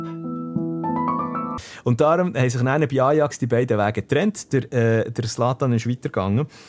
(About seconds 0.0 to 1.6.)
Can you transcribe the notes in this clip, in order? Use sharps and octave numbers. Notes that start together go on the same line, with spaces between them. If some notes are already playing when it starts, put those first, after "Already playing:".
Already playing: E3 E6
B3
E3
B3 A5
B5
C#6
B3 D6
E6